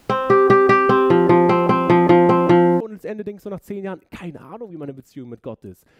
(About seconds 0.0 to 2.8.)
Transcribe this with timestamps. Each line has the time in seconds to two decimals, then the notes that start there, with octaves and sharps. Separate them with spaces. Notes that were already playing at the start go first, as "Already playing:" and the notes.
0.10 C4
0.30 G4
0.50 G4
0.69 G4
0.89 C4
1.10 F3
1.29 F3
1.49 C4
1.69 C4
1.90 F3
2.09 F3
2.29 C4
2.49 F3